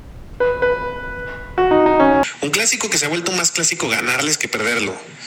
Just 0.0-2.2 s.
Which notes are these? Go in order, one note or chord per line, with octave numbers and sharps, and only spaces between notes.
B4
B4
F#4
D#4
D#4
C#4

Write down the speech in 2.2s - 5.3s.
Un clásico que se ha vuelto más clásico ganarles que perderlo.